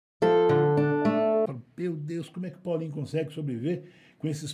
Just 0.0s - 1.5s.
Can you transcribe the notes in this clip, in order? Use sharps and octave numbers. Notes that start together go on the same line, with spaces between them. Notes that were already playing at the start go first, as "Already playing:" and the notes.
F3 A4
D3
D4
A3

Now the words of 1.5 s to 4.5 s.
fala, meu Deus, como é que Paulinho consegue sobreviver com esses